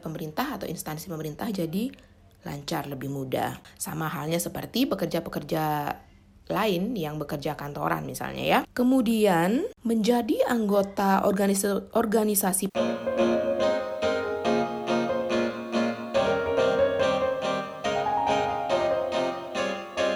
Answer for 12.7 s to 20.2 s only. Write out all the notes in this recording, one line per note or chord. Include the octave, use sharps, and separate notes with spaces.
A#2 F3 G#3 C#5
C5
A#2 F3 G#3 C#5
D#5
C#5
G#3 C4 D#4 C5
G#3 C4 D#4 A#4
G#4
C#3 F3 A#3 D#4 G#4
C#3 F3 A#3 D#4
C5
A#2 G#3 C#4 F4
A#2 G#3 C#4 F4
C3 D#3 G3 C4 C#5
A#4
A#4
C3 D#3 G3 C4 C5
C#5
D#3 G3 C4 G4 C5
C5
D#3 G3 C4 G4
C#3 G#3 D#4 A#4 D#5 F5
G5
G#5
A#5
C#3 G#3 D#4 A#4 D#5 G5
F5
C3 F3 C4 D#4 C#5
D#5
C5
C3 F3 C4 D#4
G3 C4 F4 G#4 C#5
G3 C4 F4 G#4 C#5 D#5